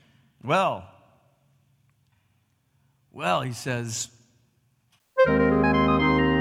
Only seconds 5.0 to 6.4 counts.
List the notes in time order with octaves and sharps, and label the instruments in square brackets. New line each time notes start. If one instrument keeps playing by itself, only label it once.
[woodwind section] C5
D#2 D#3 G#3 C4 A#4
A#4
G#4
G#5
C6
D#6
D#2 D#3 C4 D#4 C6
A#5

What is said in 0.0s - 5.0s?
Well, well, he says